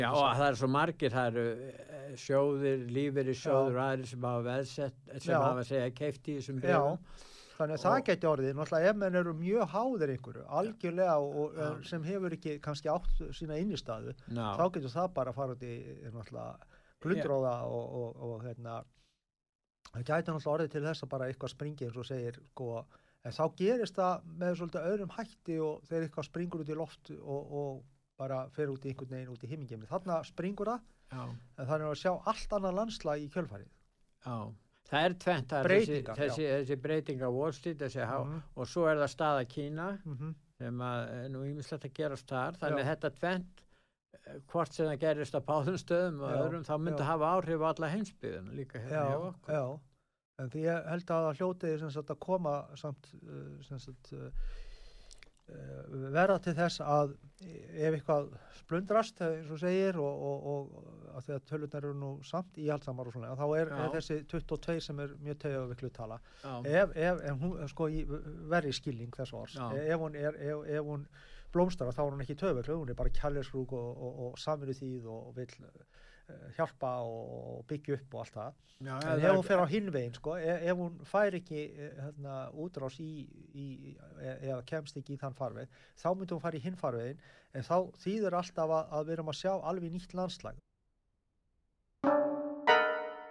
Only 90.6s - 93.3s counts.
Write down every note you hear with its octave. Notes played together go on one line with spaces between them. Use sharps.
C#4 D4
A4 A#4 D#5 F#5 A#5 B5